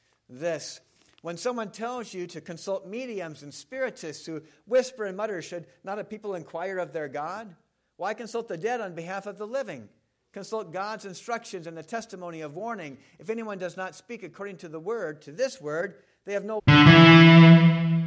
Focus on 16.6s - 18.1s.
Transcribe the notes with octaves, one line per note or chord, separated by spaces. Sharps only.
D3
E3